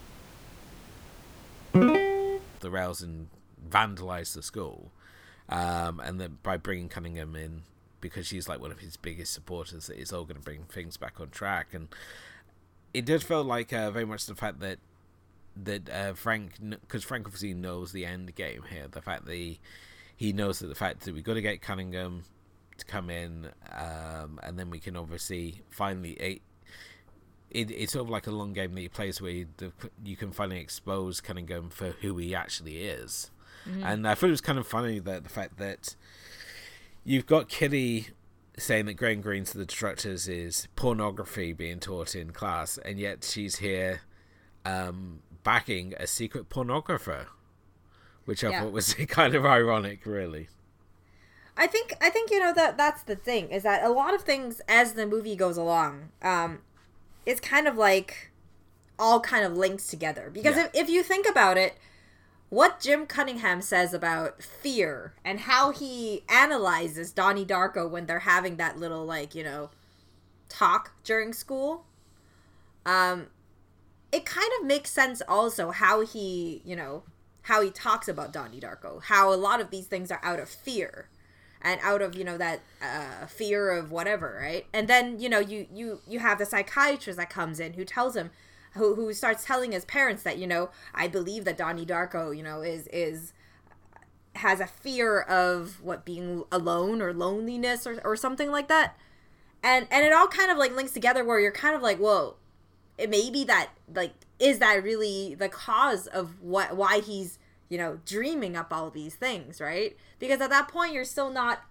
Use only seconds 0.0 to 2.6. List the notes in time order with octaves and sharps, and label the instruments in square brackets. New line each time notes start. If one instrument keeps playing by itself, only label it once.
[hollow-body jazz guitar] F#3
B3
D#4
G4